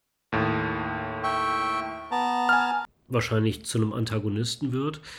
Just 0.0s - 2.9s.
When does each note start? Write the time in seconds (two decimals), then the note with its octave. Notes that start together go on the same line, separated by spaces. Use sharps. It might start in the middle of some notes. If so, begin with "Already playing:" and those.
0.32 D#2 A2
1.23 E5 G5 C#6
2.11 B3 A5 A#5
2.49 G#5 F6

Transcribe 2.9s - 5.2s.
wahrscheinlich zu einem Antagonisten wird.